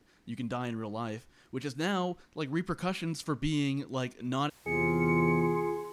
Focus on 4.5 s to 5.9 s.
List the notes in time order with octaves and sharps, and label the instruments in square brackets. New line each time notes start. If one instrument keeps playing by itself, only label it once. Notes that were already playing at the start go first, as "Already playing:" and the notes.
[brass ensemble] E2 C3 [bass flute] F4 [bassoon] G#4 [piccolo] C#7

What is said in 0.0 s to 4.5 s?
you can die in real life, which is now like repercussions for being like not